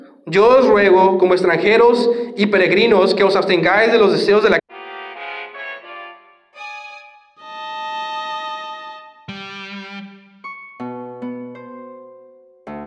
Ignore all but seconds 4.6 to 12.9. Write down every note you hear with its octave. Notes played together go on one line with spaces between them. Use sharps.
A2 A#3 B3 F4 G4
C#3 F3 G#3 B3 F4 G#4
F2 E3 A3 B3 C#5
G2 F4 D5
D5 G#5 D#6
D#5 A5
G3
C#6
B2
B3
C5
D2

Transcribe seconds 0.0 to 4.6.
yo os ruego como extranjeros y peregrinos que os abstengáis de los deseos de la